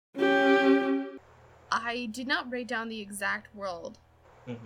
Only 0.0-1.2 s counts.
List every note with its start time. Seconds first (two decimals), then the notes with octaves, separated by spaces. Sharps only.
0.17 C#4 G4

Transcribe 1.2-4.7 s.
I did not write down the exact world, Mhm.